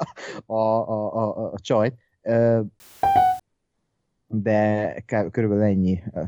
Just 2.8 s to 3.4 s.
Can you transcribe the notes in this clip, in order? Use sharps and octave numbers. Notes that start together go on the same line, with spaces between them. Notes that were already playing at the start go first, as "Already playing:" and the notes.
G5
F#5